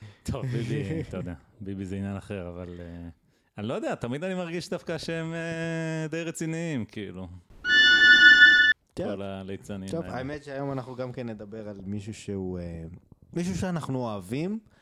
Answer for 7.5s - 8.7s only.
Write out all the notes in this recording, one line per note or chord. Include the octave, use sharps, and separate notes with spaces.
F#6 A6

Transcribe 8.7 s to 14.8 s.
טוב. כל הליצנים טוב, האלה. האמת שהיום אנחנו גם כן נדבר על מישהו שהוא... אה, מישהו שאנחנו אוהבים,